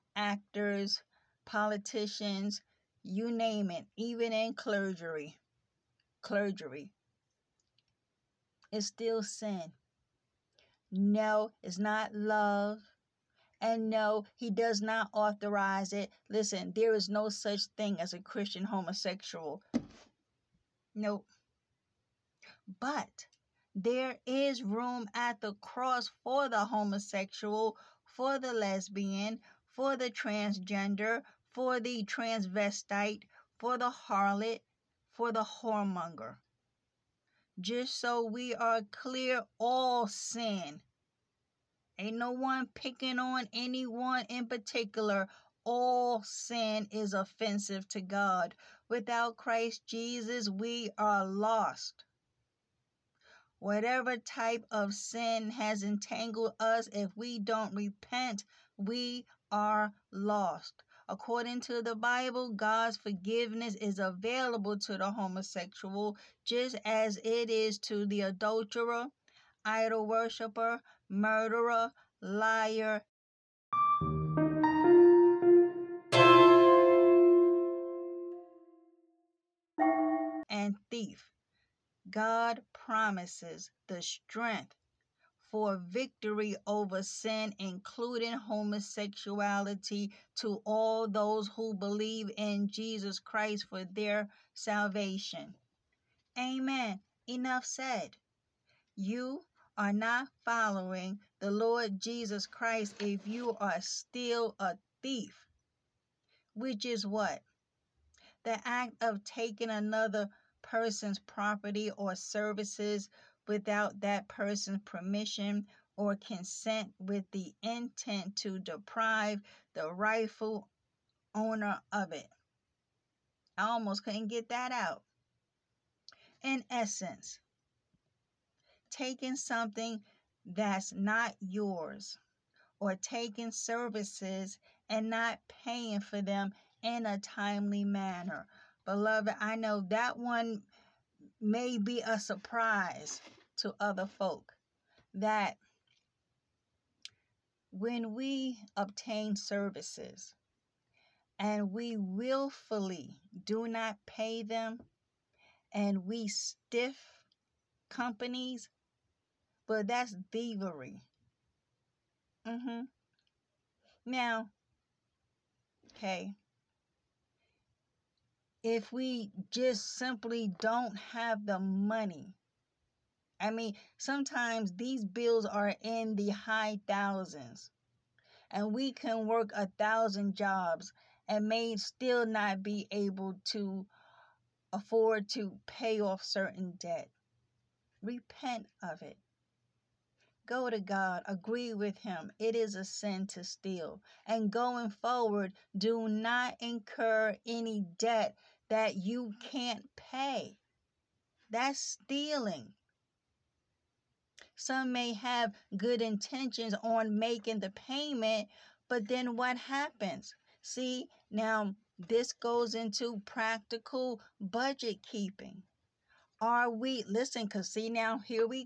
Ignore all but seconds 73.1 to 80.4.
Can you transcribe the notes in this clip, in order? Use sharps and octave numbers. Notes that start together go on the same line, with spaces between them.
D6
D#2
D#4
A#5
F4
F4
E4 F4 C5 A5
D#4 E5 G5 C#6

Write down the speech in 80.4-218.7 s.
and thief. God promises the strength for victory over sin, including homosexuality, to all those who believe in Jesus Christ for their salvation. Amen. Enough said. You are not following the Lord Jesus Christ if you are still a thief, which is what? The act of taking another person's property or services without that person's permission or consent with the intent to deprive the rightful owner of it. I almost couldn't get that out. In essence, taking something that's not yours or taking services and not paying for them in a timely manner. Beloved, I know that one may be a surprise to other folk that when we obtain services and we willfully do not pay them and we stiff companies, but that's thievery. Mm-hmm. Now, okay, if we just simply don't have the money, I mean, sometimes these bills are in the high thousands, and we can work a thousand jobs and may still not be able to afford to pay off certain debt. Repent of it. Go to God, agree with Him. It is a sin to steal. And going forward, do not incur any debt that you can't pay. That's stealing. Some may have good intentions on making the payment, but then what happens? See, now this goes into practical budget keeping. Are we, listen, because see now, here we